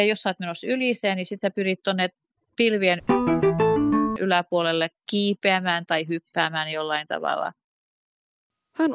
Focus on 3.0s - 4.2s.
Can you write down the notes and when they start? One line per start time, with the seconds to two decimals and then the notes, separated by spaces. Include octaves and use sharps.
3.09 B3 G4
3.27 E3 E4
3.42 E3 G4
3.59 A2 A4
3.76 D4
3.92 A3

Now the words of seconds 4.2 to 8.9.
yläpuolelle kiipeämään tai hyppäämään jollain tavalla. Hän